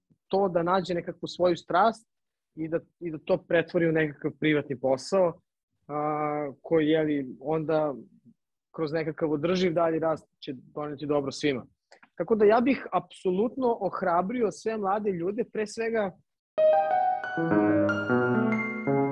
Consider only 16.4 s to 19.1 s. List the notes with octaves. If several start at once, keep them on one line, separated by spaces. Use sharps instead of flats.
D#5
G5
F#5
F#6
E3
G#2
D5
F6
B2
A3
C7
C#3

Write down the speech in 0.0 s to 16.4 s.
to da nađe nekakvu svoju strast i da, i da to pretvori u nekakav privatni posao a, koji je li onda kroz nekakav održiv dalji rast će doneti dobro svima. Tako da ja bih apsolutno ohrabrio sve mlade ljude, pre svega